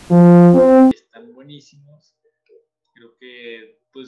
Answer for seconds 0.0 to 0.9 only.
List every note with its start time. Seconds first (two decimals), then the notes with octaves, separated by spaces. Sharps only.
0.11 F3
0.54 C4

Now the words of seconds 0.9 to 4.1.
están buenísimos creo que pues